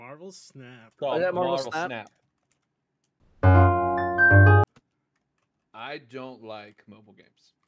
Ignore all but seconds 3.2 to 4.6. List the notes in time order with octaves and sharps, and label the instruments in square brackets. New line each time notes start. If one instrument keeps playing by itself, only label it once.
[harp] F#2
F4
A6
G6
G2
G#4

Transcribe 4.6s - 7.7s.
I don't like mobile games.